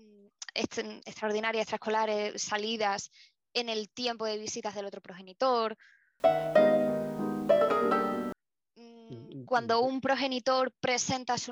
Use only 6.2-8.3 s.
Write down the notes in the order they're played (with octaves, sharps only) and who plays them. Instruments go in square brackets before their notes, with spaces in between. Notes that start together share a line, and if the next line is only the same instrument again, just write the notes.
[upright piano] D#3 [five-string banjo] E5 F#5
[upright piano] G#3 B3 D#4 G4 [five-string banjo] D#5 F5
[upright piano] D#3
G#3 B3 D#4 G4
[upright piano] B2 [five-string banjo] D5 E5
[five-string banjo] A4
G#4 A#4
[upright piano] G3 A#3 D4
[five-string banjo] G4 A4
[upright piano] B2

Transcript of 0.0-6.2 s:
extraordinarias, extraescolares, salidas en el tiempo de visitas del otro progenitor.